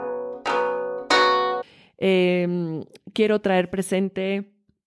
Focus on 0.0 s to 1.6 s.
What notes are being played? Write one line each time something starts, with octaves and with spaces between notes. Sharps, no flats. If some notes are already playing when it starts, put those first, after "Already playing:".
Already playing: C#3 F#3 B3
C#3 F#3 B3
C#3 F#3 B3 F#4